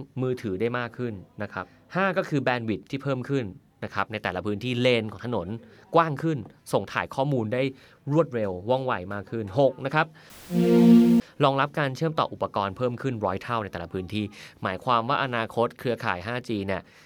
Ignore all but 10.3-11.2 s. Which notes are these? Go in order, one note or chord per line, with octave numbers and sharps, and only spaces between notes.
F3 A#3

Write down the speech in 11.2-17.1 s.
รองรับการเชื่อมต่ออุปกรณ์เพิ่มขึ้นร้อยเท่าในแต่ละพื้นที่ หมายความว่าอนาคตเครือข่าย 5G เนี่ย